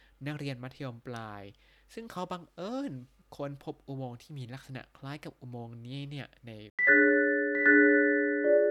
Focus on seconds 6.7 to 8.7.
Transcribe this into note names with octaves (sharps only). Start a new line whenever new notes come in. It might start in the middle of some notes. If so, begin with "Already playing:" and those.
B6
D4 G#4 C#5 F#6 A6
B6
D4 G#4 C#5 F#6 A6
F4 G#4 D5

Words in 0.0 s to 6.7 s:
นักเรียนมัธยมปลายซึ่งเขาบังเอิญค้นพบอุโมงค์ที่มีลักษณะคล้ายกับอุโมงค์นี้เนี่ยใน